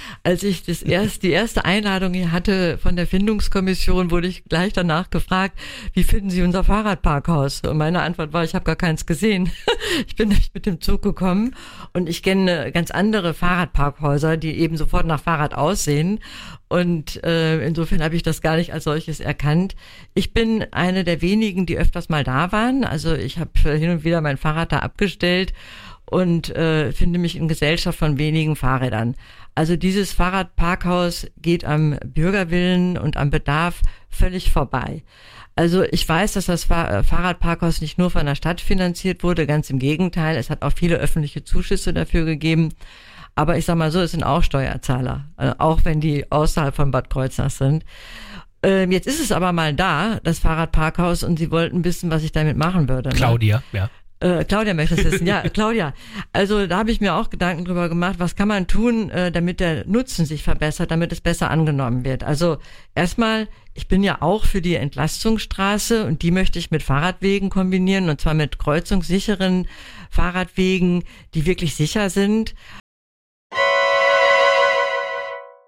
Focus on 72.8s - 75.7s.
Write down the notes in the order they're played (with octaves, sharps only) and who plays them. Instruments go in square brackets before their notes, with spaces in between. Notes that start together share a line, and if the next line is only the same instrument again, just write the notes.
[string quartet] B4 C#5 E5 F#5 B5 C6